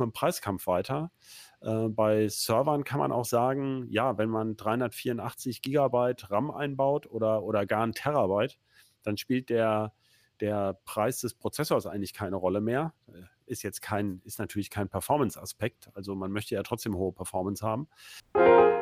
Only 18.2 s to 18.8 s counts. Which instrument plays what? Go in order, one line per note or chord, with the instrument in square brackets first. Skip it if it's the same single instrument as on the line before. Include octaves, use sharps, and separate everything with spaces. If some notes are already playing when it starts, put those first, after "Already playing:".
[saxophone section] F3 C4 F4 [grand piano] G#4
[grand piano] A#4
G#4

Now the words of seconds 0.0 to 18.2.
mit dem Preiskampf weiter. Äh, bei Servern kann man auch sagen, ja, wenn man 384 Gigabyte RAM einbaut oder, oder gar ein Terabyte, dann spielt der, der Preis des Prozessors eigentlich keine Rolle mehr. Ist jetzt kein, ist natürlich kein Performance-Aspekt. Also man möchte ja trotzdem hohe Performance haben.